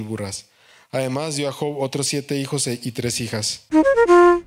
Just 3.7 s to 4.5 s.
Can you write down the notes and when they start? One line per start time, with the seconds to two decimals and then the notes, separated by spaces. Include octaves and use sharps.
3.72 D#4
3.84 C#5
3.95 A#4
4.07 F4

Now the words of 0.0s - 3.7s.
burras. Además dio a Job otros siete hijos e- y tres hijas.